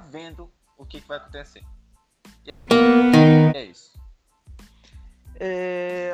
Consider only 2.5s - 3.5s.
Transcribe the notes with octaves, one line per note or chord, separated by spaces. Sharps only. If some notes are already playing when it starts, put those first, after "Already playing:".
A#3 B3
D#3 D#4